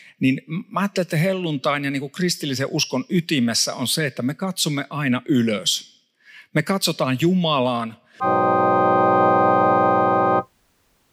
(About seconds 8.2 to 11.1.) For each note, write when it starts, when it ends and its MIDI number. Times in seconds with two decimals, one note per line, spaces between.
8.21 10.39 44
8.21 10.39 47
8.21 10.39 54
8.21 10.39 79
8.21 10.39 84
8.21 10.39 87